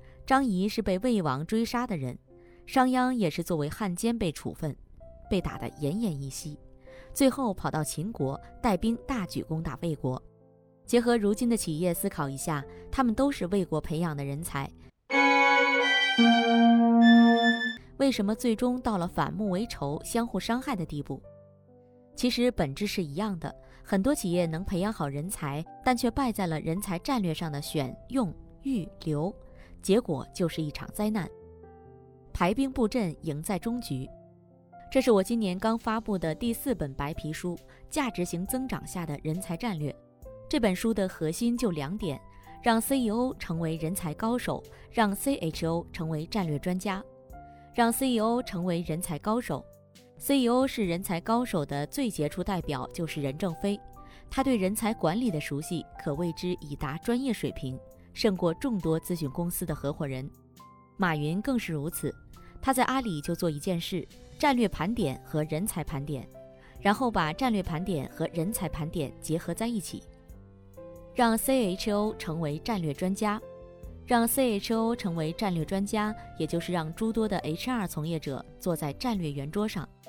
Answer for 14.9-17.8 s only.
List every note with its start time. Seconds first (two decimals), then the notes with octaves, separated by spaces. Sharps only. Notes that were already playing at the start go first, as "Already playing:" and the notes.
15.11 C#4 B4 C#7
15.81 G5 B6
16.18 A#3
17.03 A6